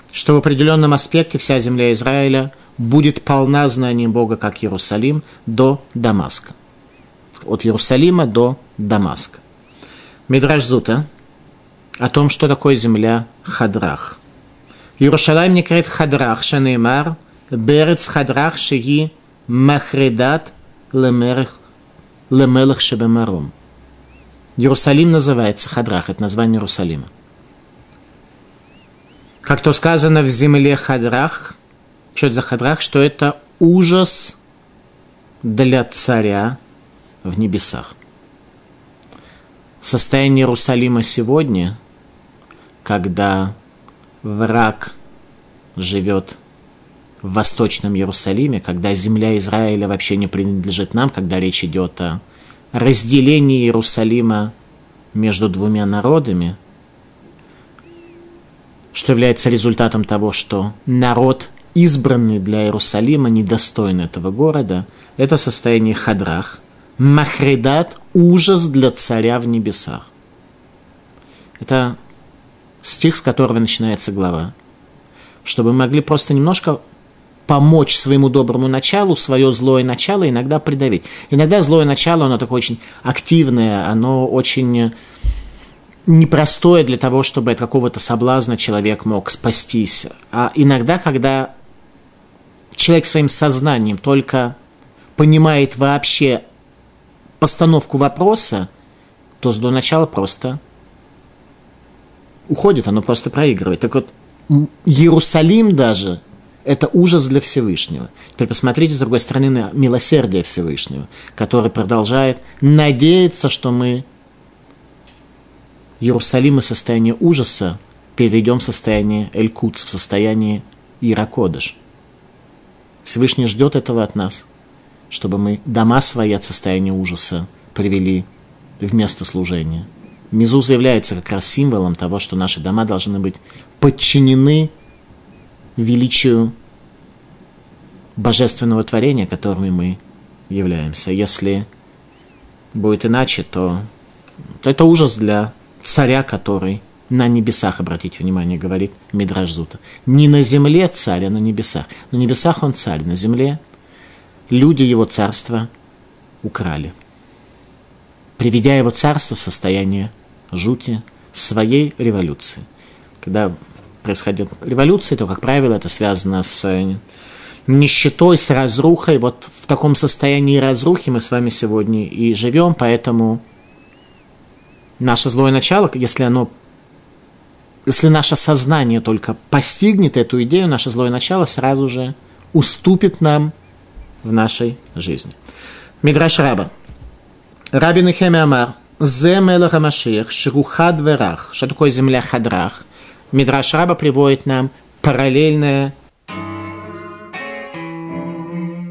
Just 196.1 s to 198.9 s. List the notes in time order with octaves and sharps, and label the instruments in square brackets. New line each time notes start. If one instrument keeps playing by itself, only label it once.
[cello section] G2 E3 A4 [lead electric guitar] G#3
[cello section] F4
[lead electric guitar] A3 F#4 [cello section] C4 G#4 C#5
[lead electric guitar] E3
[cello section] F2 C3 D4
F3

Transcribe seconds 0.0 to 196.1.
что в определенном аспекте вся земля Израиля будет полна знанием Бога, как Иерусалим, до Дамаска. От Иерусалима до Дамаска. Мидраш Зута о том, что такое земля Хадрах. Иерусалим не говорит Хадрах, Шанеймар, Берец Хадрах, Шиги, Махредат, Лемелах Шебемарум. Иерусалим называется Хадрах, это название Иерусалима. Как то сказано в земле Хадрах, что это за Хадрах, что это ужас для царя в небесах. Состояние Иерусалима сегодня, когда враг живет в Восточном Иерусалиме, когда земля Израиля вообще не принадлежит нам, когда речь идет о разделении Иерусалима между двумя народами– что является результатом того, что народ, избранный для Иерусалима, недостоин этого города, это состояние хадрах, махредат, ужас для царя в небесах. Это стих, с которого начинается глава. Чтобы мы могли просто немножко помочь своему доброму началу, свое злое начало иногда придавить. Иногда злое начало, оно такое очень активное, оно очень непростое для того, чтобы от какого-то соблазна человек мог спастись. А иногда, когда человек своим сознанием только понимает вообще постановку вопроса, то до начала просто уходит, оно просто проигрывает. Так вот, Иерусалим даже– это ужас для Всевышнего. Теперь посмотрите, с другой стороны, на милосердие Всевышнего, который продолжает надеяться, что мы Иерусалим из состояния ужаса переведем в состояние Эль-Куц, в состояние Иракодыш. Всевышний ждет этого от нас, чтобы мы дома свои от состояния ужаса привели в место служения. Мизуза является как раз символом того, что наши дома должны быть подчинены величию божественного творения, которыми мы являемся. Если будет иначе, то, то это ужас для царя, который на небесах, обратите внимание, говорит Мидраш Зута. Не на земле царь, а на небесах. На небесах он царь, на земле люди его царства украли, приведя его царство в состояние жути своей революции. Когда происходит революция, то, как правило, это связано с нищетой, с разрухой. Вот в таком состоянии разрухи мы с вами сегодня и живем, поэтому наше злое начало, если оно если наше сознание только постигнет эту идею, наше злое начало сразу же уступит нам в нашей жизни. Мидраш Раба. Раби Нехеме Амар. Зе Мелах Амашиях, Шрухад Верах. Что такое земля Хадрах? Мидраш Раба приводит нам параллельное